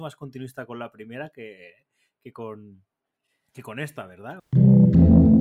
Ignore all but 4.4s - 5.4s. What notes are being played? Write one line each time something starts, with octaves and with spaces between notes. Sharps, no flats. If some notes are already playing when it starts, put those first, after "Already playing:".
C3 E3 G3
E2 E3 A3 C4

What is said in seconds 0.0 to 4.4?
más continuista con la primera que, con, que con esta, ¿verdad?